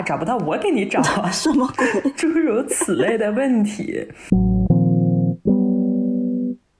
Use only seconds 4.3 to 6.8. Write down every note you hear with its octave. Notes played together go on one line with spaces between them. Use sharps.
A1 F#3
A#2 D#3 F3 C4
F#3 G3 B3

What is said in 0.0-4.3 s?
找不到我给你找啊！什么鬼？诸如此类的问题。